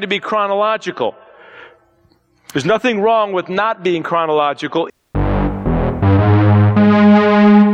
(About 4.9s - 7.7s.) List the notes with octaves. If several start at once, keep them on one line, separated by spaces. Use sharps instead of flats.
G1
E1
G2
G#2
G#3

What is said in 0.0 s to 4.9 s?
to be chronological, there's nothing wrong with not being chronological.